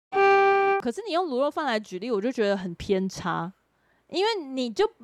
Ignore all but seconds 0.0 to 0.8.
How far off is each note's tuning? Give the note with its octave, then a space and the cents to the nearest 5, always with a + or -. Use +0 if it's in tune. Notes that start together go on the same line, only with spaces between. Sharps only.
G4 +10